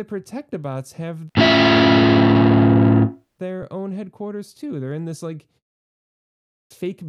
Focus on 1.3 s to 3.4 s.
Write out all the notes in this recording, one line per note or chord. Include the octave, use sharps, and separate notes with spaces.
A2 C#4 F4 E5